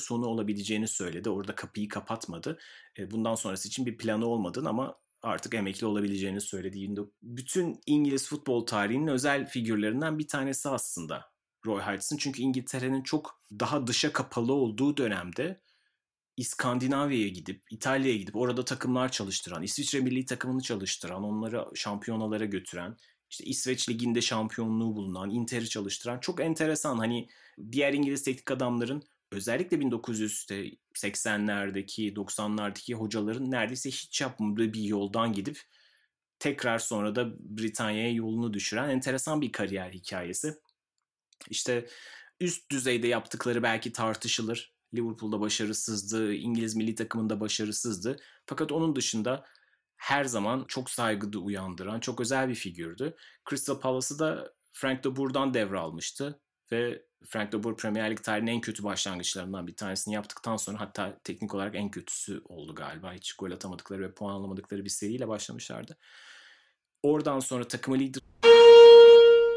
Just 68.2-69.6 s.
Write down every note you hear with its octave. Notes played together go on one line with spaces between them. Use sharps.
A#4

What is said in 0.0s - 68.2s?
sonu olabileceğini söyledi. Orada kapıyı kapatmadı. E, bundan sonrası için bir planı olmadığını ama artık emekli olabileceğini söyledi. Bütün İngiliz futbol tarihinin özel figürlerinden bir tanesi aslında Roy Hodgson. Çünkü İngiltere'nin çok daha dışa kapalı olduğu dönemde İskandinavya'ya gidip, İtalya'ya gidip orada takımlar çalıştıran, İsviçre milli takımını çalıştıran, onları şampiyonalara götüren, işte İsveç liginde şampiyonluğu bulunan, Inter'i çalıştıran çok enteresan. Hani diğer İngiliz teknik adamların özellikle 1980'lerdeki, 90'lardaki hocaların neredeyse hiç yapmadığı bir yoldan gidip tekrar sonra da Britanya'ya yolunu düşüren enteresan bir kariyer hikayesi. İşte üst düzeyde yaptıkları belki tartışılır. Liverpool'da başarısızdı, İngiliz milli takımında başarısızdı. Fakat onun dışında her zaman çok saygıda uyandıran, çok özel bir figürdü. Crystal Palace'ı da Frank de Boer'dan devralmıştı ve Frank de Boer Premier Lig tarihinin en kötü başlangıçlarından bir tanesini yaptıktan sonra hatta teknik olarak en kötüsü oldu galiba. Hiç gol atamadıkları ve puan alamadıkları bir seriyle başlamışlardı. Oradan sonra takımı ligde